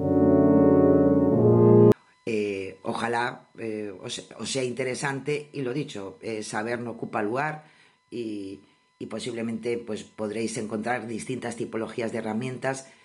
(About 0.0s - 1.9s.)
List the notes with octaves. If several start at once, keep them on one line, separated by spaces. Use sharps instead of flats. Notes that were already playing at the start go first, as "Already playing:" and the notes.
Already playing: F#2 D3 F#3
A3
G#3
A#2 F3 G#3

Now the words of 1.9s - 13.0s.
eh, ojalá eh, os, sea interesante y lo dicho, saber no ocupa lugar y, y posiblemente pues podréis encontrar distintas tipologías de herramientas